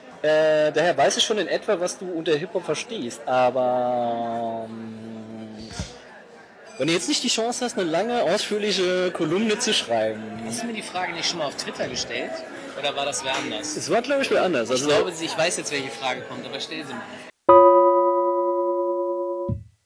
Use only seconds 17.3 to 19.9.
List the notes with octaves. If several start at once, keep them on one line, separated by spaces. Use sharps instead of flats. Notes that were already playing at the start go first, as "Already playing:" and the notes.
F4 C#5 B5 D#6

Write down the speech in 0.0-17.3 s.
Äh, daher weiß ich schon in etwa, was du unter Hip-Hop verstehst. Aber ähm, wenn du jetzt nicht die Chance hast, eine lange, ausführliche Kolumne zu schreiben, Hast du mir die Frage nicht schon mal auf Twitter gestellt? Oder war das wer anders? es war, glaube ich, wer anders. Ich Also, glaube, ich weiß jetzt, welche Frage kommt, aber stell sie mal.